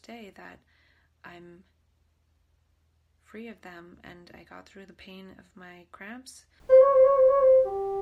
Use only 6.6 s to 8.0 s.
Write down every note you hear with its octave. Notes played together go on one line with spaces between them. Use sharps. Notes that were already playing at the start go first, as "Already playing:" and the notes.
C5
C#5
C5
C#5
C5
C#5
C5
G4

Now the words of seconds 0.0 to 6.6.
day that I'm free of them and I got through the pain of my cramps,